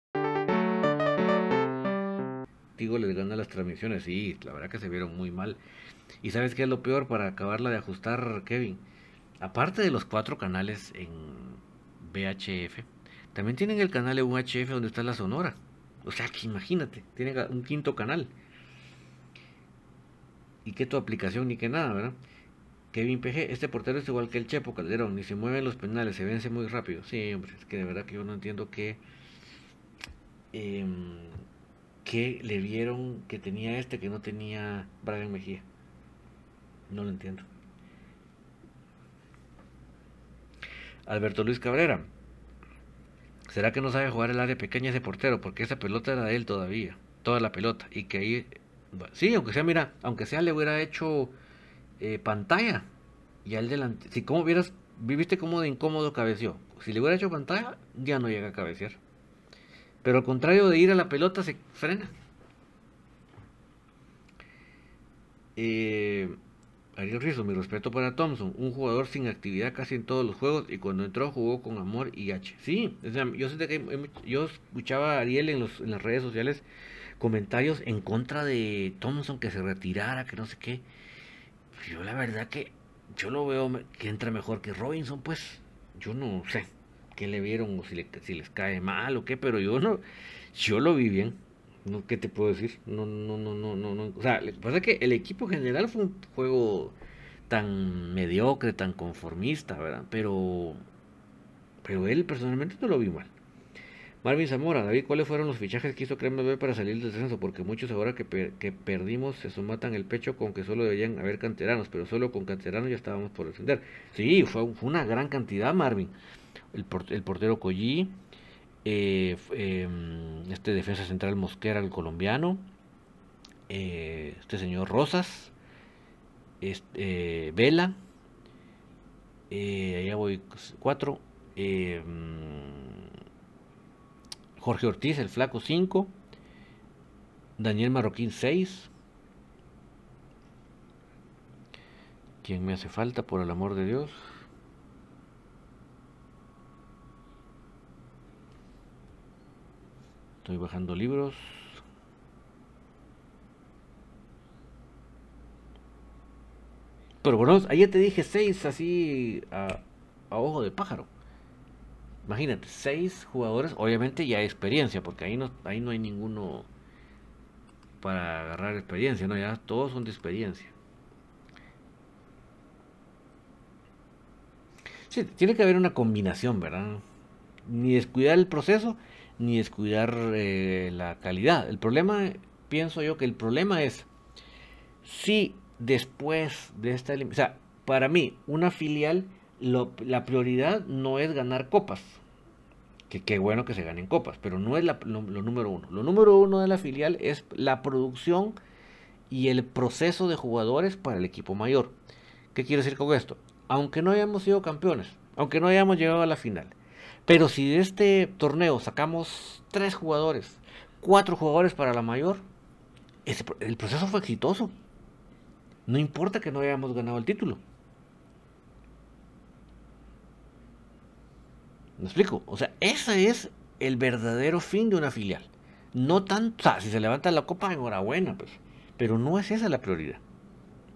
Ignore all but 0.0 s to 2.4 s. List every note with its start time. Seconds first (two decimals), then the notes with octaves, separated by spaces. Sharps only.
0.15 D3 G4
0.24 A4
0.35 G4
0.48 F#3 A3 A4
0.83 D3 D5
1.00 D#5
1.06 D5
1.18 F#3 A3
1.29 D5
1.51 C3 A4
1.85 G3 D5
2.19 C3